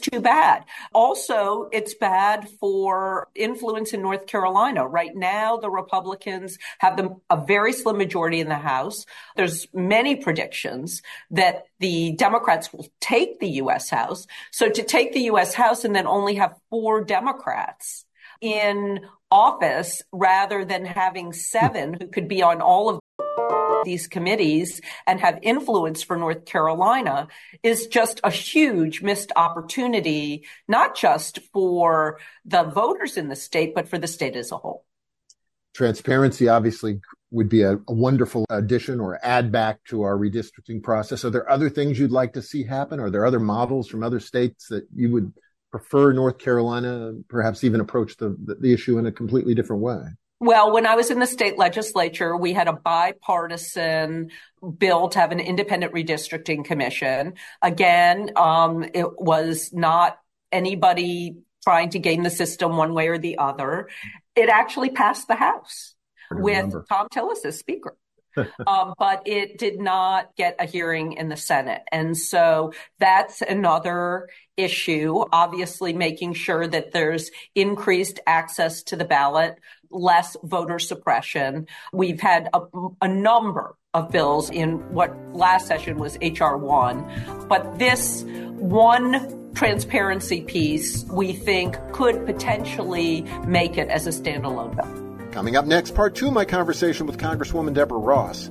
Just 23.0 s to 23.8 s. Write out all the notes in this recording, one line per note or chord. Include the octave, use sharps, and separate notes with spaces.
D5
A#3
A4 D#5 C6
A4 D5 E5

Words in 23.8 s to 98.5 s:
these committees and have influence for North Carolina is just a huge missed opportunity, not just for the voters in the state, but for the state as a whole. Transparency obviously would be a, a wonderful addition or add back to our redistricting process. Are there other things you'd like to see happen? Are there other models from other states that you would prefer North Carolina, perhaps even approach the, the, issue in a completely different way? Well, when I was in the state legislature, we had a bipartisan bill to have an independent redistricting commission. Again, um, it was not anybody trying to game the system one way or the other. It actually passed the House with. Thom Tillis as Speaker. um, but it did not get a hearing in the Senate. And so that's another issue, obviously making sure that there's increased access to the ballot, less voter suppression. We've had a, a number of bills in what last session was HR 1, but this one transparency piece we think could potentially make it as a standalone bill. Coming up next, part two of my conversation with Congresswoman Deborah Ross.